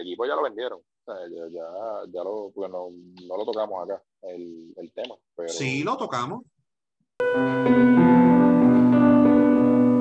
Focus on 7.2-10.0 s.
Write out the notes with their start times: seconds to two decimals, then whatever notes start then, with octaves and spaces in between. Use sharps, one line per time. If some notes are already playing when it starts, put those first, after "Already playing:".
Already playing: B4
7.34 C3
7.66 B3
7.97 F3
8.30 D4
8.62 B2
8.92 D4
9.25 B3
9.56 B2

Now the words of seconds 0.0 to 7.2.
equipo ya lo vendieron. O sea, ya, ya, ya lo, pues no, lo tocamos acá, el, el tema. Pero... Sí, lo tocamos.